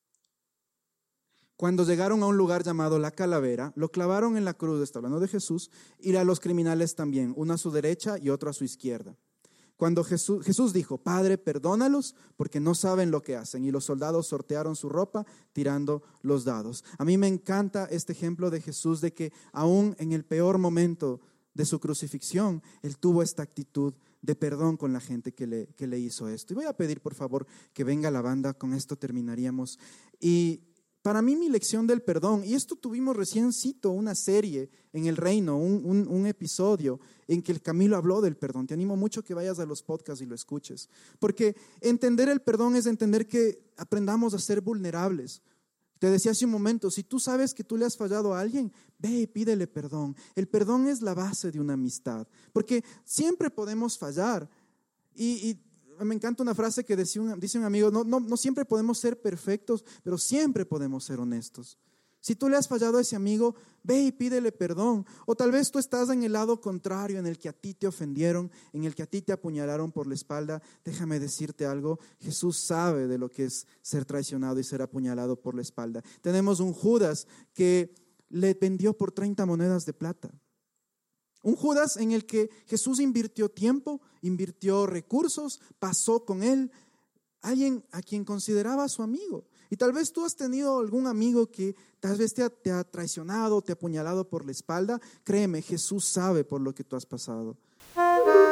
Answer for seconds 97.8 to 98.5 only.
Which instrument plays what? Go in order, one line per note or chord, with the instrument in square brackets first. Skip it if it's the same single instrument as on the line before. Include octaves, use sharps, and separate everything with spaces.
[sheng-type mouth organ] F4
[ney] B4
[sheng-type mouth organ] D#4 [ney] G#4
[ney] G4